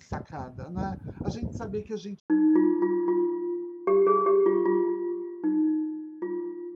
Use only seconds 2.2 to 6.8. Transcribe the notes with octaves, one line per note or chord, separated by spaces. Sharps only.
D#4
F4
F4
F4
G4
G#4
G4
F4
F4
D#4
F4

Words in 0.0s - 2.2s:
sacada, né? A gente saber que a gente